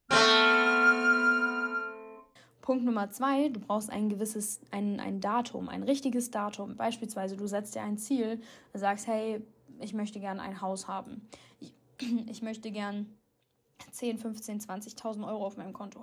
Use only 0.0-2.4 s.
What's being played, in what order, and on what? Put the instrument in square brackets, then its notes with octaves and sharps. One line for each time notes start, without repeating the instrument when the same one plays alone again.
[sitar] A3 C4 [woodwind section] B3 F6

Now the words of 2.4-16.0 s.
Punkt Nummer zwei, du brauchst ein gewisses, ein, ein Datum, ein richtiges Datum. Beispielsweise, du setzt dir ein Ziel, sagst, hey, ich möchte gern ein Haus haben. Ich, ich möchte gern 10, 15, 20.000 Euro auf meinem Konto